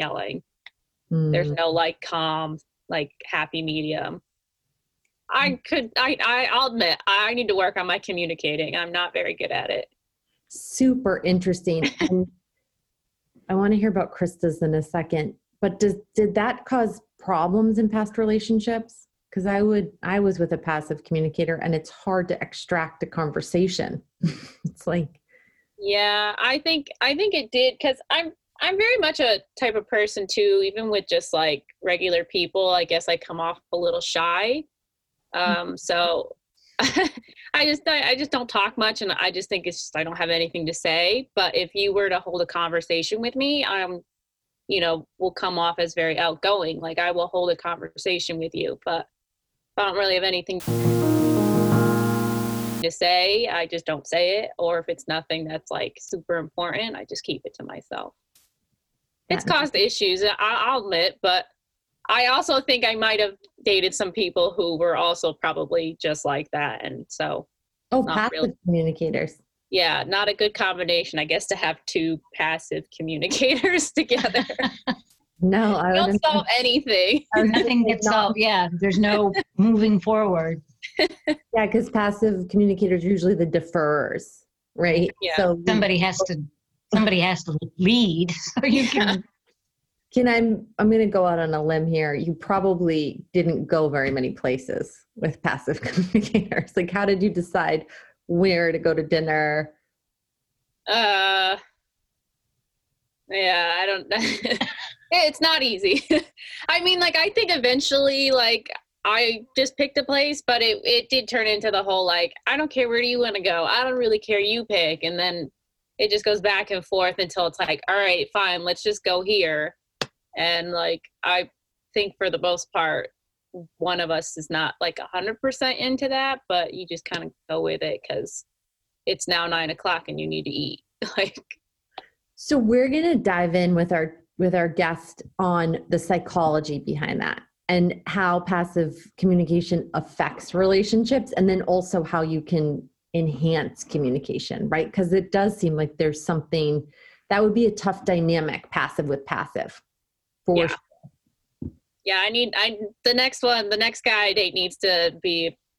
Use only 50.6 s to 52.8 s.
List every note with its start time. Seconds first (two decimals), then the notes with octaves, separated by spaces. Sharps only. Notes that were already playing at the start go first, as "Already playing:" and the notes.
50.68 A#2
50.85 A#2
51.02 D#4
51.20 A#2
51.37 G#3
51.54 A#2
51.72 A#2